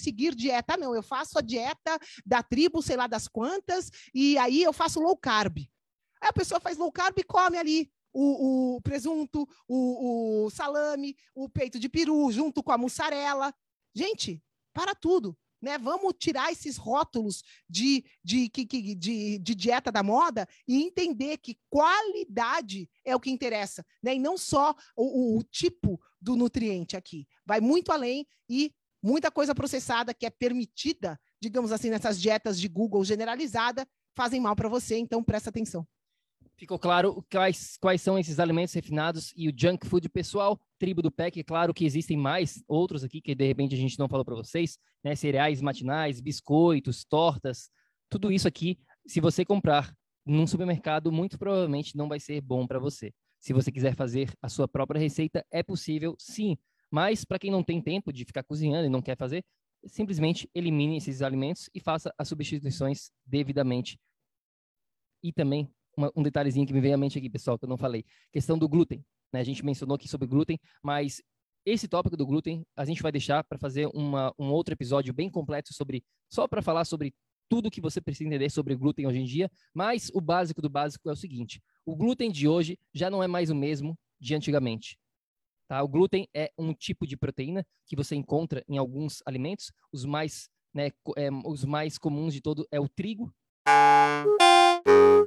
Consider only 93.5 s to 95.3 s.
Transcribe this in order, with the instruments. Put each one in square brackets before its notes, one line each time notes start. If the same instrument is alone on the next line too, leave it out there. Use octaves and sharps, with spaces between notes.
[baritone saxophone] D3 [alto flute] G#5
[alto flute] G#4
[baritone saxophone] F4 [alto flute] G5
[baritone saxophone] F#2 [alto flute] G#4